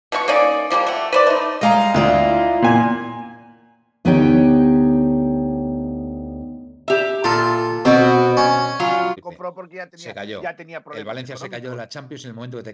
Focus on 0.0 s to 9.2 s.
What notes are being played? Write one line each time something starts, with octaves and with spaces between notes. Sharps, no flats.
B2 B3 E4 C#6
A#3 C#4 D#4 D5
F3 G3 G#3 A#3
A3 F#5
B4 C5 D5
A3 D#4
G3 G#3 D#5 F5 A#5
D2 E4 F4 D5
A#2 G#5
D2 B3 D#4 G4 C#5 G5
G4 E5
A#2 F4 A4
B2 C4 F#4
C#4
F#3 F4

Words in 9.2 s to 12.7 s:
lo compró porque ya tenía, Se cayó. ya tenía problemas El Valencia se cayó de la Champions en el momento que te